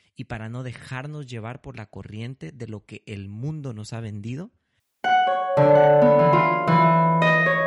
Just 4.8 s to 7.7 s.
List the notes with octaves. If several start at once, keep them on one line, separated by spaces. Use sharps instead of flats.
F#5
C#5
D3
F#5
B3
E3
F4
E3
D#5
C#5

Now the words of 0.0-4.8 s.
y para no dejarnos llevar por la corriente de lo que el mundo nos ha vendido,